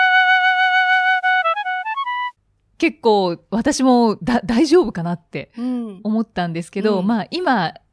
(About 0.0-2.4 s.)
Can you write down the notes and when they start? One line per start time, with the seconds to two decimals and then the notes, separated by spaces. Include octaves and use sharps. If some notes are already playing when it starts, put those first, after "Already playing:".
Already playing: F#5
1.23 F#5
1.44 E5
1.55 G#5
1.64 F#5
1.84 A5
1.96 C#6
2.05 B5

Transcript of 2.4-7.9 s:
結構私もだ大丈夫かなって思ったんですけど、うん、まあ今、